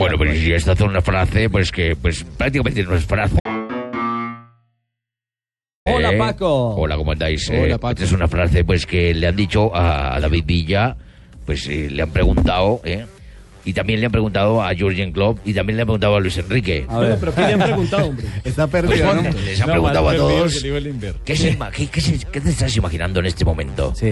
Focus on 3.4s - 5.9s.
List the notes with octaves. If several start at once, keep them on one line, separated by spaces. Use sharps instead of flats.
A2
B2
A#2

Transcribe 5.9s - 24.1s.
Hola, ¿eh? Paco. Hola, ¿cómo andáis? Hola, Eh, Paco. Esta es una frase pues que le han dicho a David Villa, pues eh, le han preguntado, ¿eh? Y también le han preguntado a Jurgen Klopp y también le han preguntado a Luis Enrique. A ver. ¿Pero qué le han preguntado, hombre? Está perdido, ¿no? Les han No, preguntado a todos. ¿Qué, se qué- qué se- qué te estás imaginando en este momento?